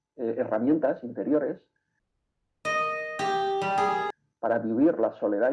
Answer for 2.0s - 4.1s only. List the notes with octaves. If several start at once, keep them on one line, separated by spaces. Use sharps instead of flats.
D#5
G4
G3
G#4